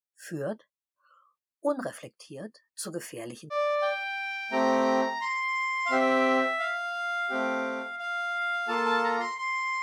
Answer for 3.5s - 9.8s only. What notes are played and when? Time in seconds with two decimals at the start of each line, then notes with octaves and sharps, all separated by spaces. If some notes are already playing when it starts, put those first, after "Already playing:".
Already playing: D5
3.82 G5
4.52 A3 C4 G4 A#5
5.21 C6
5.86 F5
5.91 C4 G4 E5
6.59 F5
7.30 A3 C4 G4
7.99 F5
8.68 A#3 F4 A4 A5
8.86 A5
9.03 A#5
9.20 C6
9.38 C6